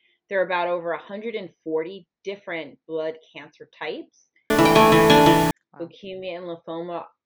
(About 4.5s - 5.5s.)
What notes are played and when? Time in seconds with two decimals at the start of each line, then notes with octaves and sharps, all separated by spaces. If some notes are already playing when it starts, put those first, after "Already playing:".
Already playing: A3 D4
4.58 E3
4.65 G5
4.75 A3 G#5
4.92 E3
5.10 D4 G#5
5.26 E3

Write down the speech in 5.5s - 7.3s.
Wow. Leukemia and lymphoma,